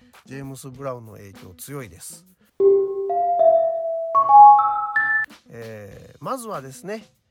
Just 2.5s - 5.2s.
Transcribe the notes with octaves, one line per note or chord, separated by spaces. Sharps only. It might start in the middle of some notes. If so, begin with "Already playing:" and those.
G4
F5
E5
C#6
G#5
E6
A6